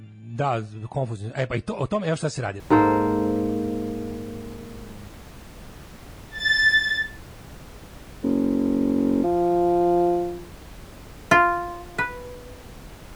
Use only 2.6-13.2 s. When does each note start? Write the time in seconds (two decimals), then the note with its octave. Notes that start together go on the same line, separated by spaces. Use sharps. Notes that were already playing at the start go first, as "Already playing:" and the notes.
2.70 G#2 A#3 A4 C5
6.38 A6
8.23 F#1
9.24 F3
11.31 F4
11.98 B4